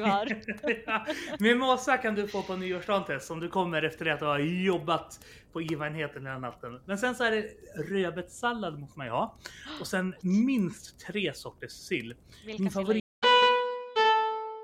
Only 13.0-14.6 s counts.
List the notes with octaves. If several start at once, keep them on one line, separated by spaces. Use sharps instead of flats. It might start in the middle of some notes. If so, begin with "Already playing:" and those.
B4
A4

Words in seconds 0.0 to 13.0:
har. ja. Mimosa kan du få på nyårsdagen Tess, om du kommer efter det att du har jobbat på IVA-enheten hela natten. Men sen så är det rödbetssallad måste man ju ha. Och sen minst tre sorters sill. Vilka Min favorit-